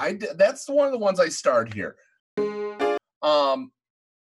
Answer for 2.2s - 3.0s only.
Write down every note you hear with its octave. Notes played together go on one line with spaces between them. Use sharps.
G#3
D4 F4 G#4 D5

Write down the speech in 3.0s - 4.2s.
Um,